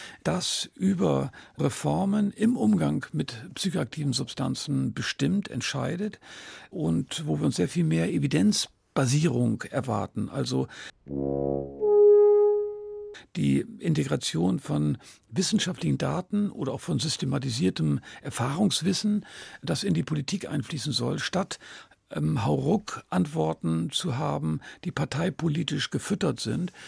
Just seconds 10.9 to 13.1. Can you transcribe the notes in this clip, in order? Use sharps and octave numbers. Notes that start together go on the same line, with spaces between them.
C#2
G#4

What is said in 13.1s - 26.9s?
die Integration von wissenschaftlichen Daten oder auch von systematisiertem Erfahrungswissen, das in die Politik einfließen soll, statt ähm, Hauruck-Antworten zu haben, die parteipolitisch gefüttert sind